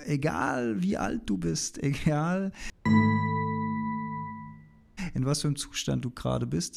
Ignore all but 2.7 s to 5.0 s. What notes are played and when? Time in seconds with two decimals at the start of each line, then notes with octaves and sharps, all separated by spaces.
2.85 G#2 D#3 A3 B5 B6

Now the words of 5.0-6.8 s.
in was für einem Zustand du gerade bist.